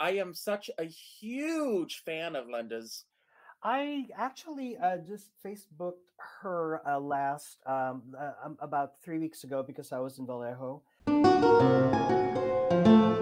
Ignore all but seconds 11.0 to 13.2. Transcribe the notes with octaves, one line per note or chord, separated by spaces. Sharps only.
D4
F#4
A#4
C3
G#5
F#4
C5
F3
A3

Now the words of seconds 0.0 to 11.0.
I am such a huge fan of Linda's. I actually uh, just Facebooked her uh, last um, uh, um, about three weeks ago because I was in Vallejo